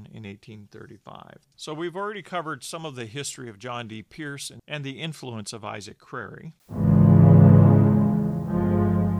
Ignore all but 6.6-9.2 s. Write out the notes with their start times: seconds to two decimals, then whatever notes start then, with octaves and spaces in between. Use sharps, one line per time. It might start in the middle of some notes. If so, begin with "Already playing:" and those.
6.71 G#1 E2 C#3 F3 G#3
8.47 G1 F3 G#3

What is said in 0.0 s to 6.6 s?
in 1835. So we've already covered some of the history history of John D. Pierce and the influence of Isaac Crary.